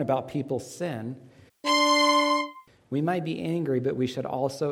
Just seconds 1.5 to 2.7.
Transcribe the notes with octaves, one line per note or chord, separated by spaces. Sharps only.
D4 C6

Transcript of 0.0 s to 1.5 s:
about people's sin,